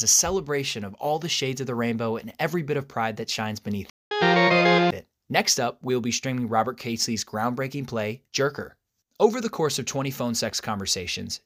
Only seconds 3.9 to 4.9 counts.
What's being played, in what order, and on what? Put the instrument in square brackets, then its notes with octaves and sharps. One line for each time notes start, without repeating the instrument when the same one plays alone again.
[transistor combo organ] G#4
F3 G4 A#4
A#4 C#5
F3 C5 D#5
G#4 C5